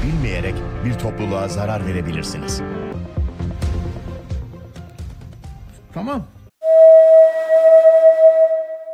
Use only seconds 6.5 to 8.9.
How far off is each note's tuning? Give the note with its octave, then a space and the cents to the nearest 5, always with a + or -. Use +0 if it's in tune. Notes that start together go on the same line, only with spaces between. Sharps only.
E5 -45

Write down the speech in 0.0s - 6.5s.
bilmeyerek bir topluluğa zarar verebilirsiniz. Tamam.